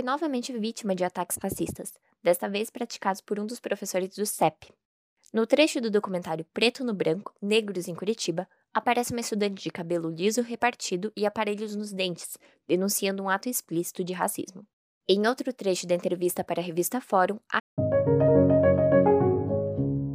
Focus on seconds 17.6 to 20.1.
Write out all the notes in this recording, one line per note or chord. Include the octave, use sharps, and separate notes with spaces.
G#1 D#5
C#5
C#3 A#4
D#5
A#4
F#2 C#5
D#5
F#1 C#5
D#5
F#2 C#5
G#4
G#1 F#4
G#3 C#5
C#2